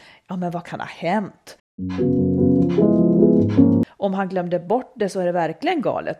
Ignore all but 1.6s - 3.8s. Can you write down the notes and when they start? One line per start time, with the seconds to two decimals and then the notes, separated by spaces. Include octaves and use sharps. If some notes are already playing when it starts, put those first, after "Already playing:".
1.78 F#2
1.98 C#3 F#3 B3
2.18 F#2
2.38 C#3 F#3 B3
2.58 F3
2.77 G#3 B3 E4 G#4
2.98 F3
3.17 G#3 B3 E4 G#4
3.38 G#2
3.57 F3 A#3 C#4 F4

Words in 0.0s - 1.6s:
Ja, men vad kan ha hänt?